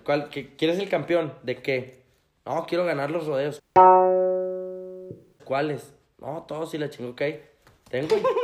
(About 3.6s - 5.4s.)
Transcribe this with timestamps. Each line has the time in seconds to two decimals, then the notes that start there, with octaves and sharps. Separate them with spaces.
3.76 F#3 F#4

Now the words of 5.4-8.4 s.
¿Cuáles? No, todos y la chingo, ok. Tengo.